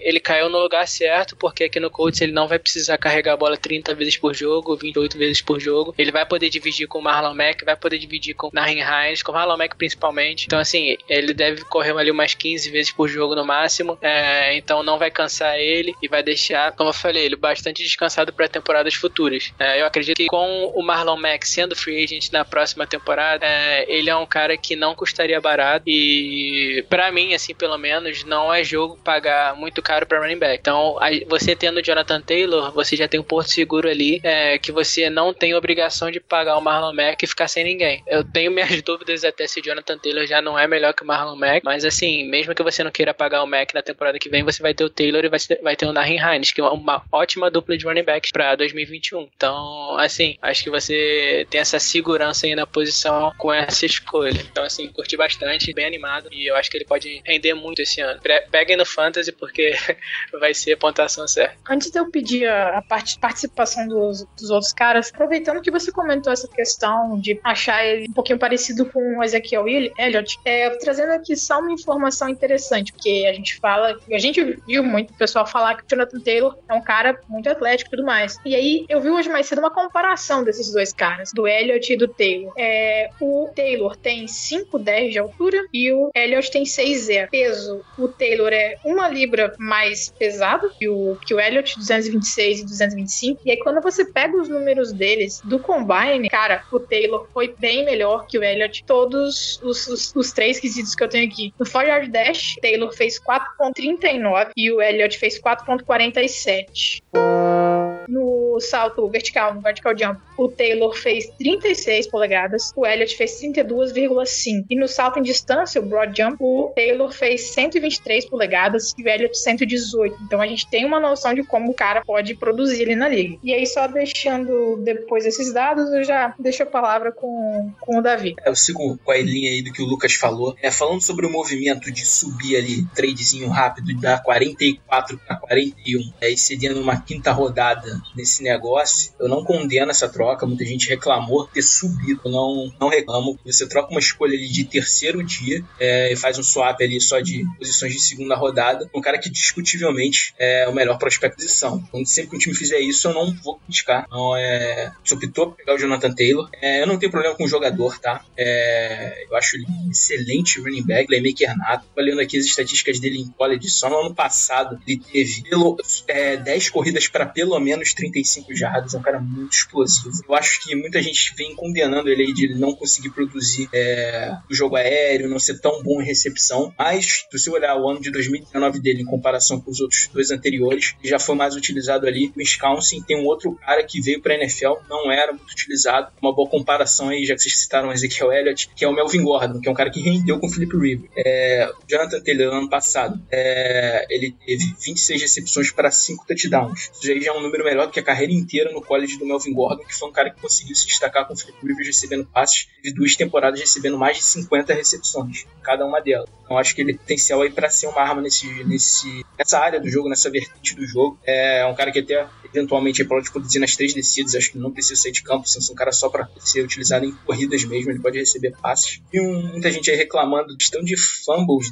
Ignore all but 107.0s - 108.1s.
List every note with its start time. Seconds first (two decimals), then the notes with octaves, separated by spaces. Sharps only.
107.15 F3 A#4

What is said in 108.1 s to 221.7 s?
No salto vertical, no vertical jump, o Taylor fez 36 polegadas, o Elliott fez 32,5. E no salto em distância, o broad jump, o Taylor fez 123 polegadas e o Elliott 118. Então a gente tem uma noção de como o cara pode produzir ali na liga. E aí, só deixando depois esses dados, eu já deixo a palavra com, com o Davi. É, eu sigo com a linha aí do que o Lucas falou. É, falando sobre o movimento de subir ali, tradezinho rápido, da 44 para 41, é, e cedendo uma quinta rodada nesse negócio, eu não condeno essa troca. Muita gente reclamou ter subido. Eu não, não reclamo. Você troca uma escolha ali de terceiro dia é, e faz um swap ali só de posições de segunda rodada. Um cara que discutivelmente é o melhor prospecto de posição. Então, sempre que o time fizer isso, eu não vou criticar. Então, é, se optou por pegar o Jonathan Taylor, é, eu não tenho problema com o jogador, tá? É, eu acho ele excelente running back, playmaker nato. Olhando aqui as estatísticas dele em college, só no ano passado ele teve pelo, é, 10 corridas para pelo menos 35 jardas. É um cara muito explosivo. Eu acho que muita gente vem condenando ele aí de ele não conseguir produzir é, o jogo aéreo, não ser tão bom em recepção. Mas, se você olhar o ano de 2019 dele em comparação com os outros dois anteriores, ele já foi mais utilizado ali. Wisconsin tem um outro cara que veio para NFL, não era muito utilizado. Uma boa comparação aí, já que vocês citaram o Ezekiel Elliott, que é o Melvin Gordon, que é um cara que rendeu com o Philip Rivers. É, o Jonathan Taylor, ano passado, é, ele teve 26 recepções para 5 touchdowns. Isso já é um número melhor do que a carreira inteira no college do Melvin Gordon, que foi um cara que conseguiu se destacar com Rivers recebendo passes. Teve duas temporadas recebendo mais de 50 recepções, cada uma delas. Então acho que ele tem potencial aí para ser uma arma nesse, nesse, nessa área do jogo, nessa vertente do jogo. É um cara que até eventualmente pode produzir nas três descidas, acho que não precisa sair de campo, sendo um cara só para ser utilizado em corridas mesmo, ele pode receber passes. E um, muita gente aí reclamando questão de fumbles